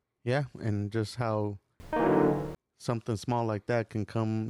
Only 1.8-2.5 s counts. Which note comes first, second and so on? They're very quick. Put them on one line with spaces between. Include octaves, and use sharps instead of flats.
D#4 A#3 E3 F#3 D3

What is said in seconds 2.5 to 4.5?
something small like that can come.